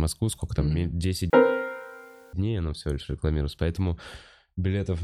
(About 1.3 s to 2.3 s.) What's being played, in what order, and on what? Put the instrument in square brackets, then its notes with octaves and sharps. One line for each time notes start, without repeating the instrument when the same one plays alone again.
[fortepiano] C4 A#4 B4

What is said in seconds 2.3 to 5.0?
дней оно все лишь рекламировалось. Поэтому билетов